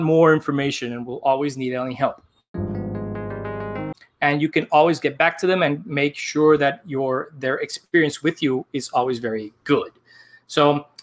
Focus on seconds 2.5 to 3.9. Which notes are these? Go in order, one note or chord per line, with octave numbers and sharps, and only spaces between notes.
G#1 G2 F3 G#3
B3
G#3
G#3
G3
G#3
G#3
D#3 C4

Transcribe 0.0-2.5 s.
more information and will always need any help